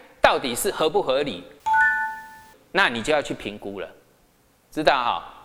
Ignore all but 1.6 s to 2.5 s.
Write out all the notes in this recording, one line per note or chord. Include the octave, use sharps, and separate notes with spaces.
A5
F#6
A6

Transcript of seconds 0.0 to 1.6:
到底是合不合理？